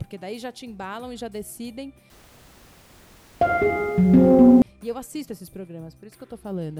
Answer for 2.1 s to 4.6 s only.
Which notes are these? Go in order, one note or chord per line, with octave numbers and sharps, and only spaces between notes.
F5
G#4
F#3
C4
B3